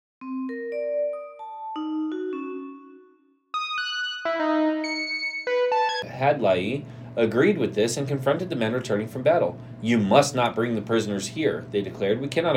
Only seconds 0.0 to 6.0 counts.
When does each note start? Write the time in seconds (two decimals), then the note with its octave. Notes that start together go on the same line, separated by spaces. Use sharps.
0.21 C4
0.49 A#4
0.72 D5
1.13 D#6
1.39 A5
1.76 D#4
2.12 F#4
2.33 C#4
3.54 D#6
3.78 F#6
4.25 E4
4.39 D#4
4.84 C#7
5.47 B4
5.72 A5
5.89 G#6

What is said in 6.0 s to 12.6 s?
Hadlai, agreed with this and confronted the men returning from battle. You must not bring the prisoners here, they declared. We cannot